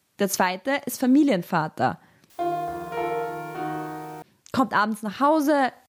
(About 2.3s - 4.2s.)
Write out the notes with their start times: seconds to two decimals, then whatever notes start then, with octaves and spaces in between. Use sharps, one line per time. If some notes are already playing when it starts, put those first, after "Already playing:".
2.38 D#3 F4
2.67 F2 F4
2.92 A#4
2.97 D#3 F4 A4
3.27 D#3
3.55 D#3 D#4 F#4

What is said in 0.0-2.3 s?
Der zweite ist Familienvater,